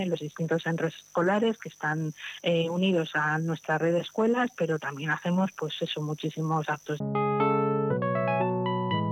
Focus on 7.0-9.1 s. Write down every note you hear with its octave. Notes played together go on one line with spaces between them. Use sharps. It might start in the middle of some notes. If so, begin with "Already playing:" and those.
Already playing: C#3 G#3
G#4
C#3 G#3 A4
B2 F#3 B4
C#5
E5
G#5
B2 F#3 A5
B5
A2 E3 G#3 B5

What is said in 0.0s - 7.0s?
en los distintos centros escolares que están unidos a nuestra red de escuelas, pero también hacemos pues eso, muchísimos actos